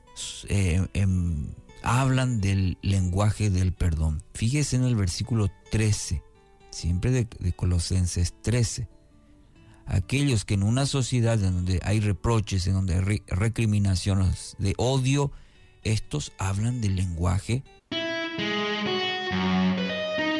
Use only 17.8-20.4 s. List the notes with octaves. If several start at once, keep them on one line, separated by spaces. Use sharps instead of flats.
E4
G#3
F#4
F#2
B4
D#5
D#4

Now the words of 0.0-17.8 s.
eh, em, hablan del lenguaje del perdón. Fíjese en el versículo 13 siempre de, Colosenses 13. Aquellos que en una sociedad en donde hay reproches, en donde hay recriminaciones de odio, estos hablan del lenguaje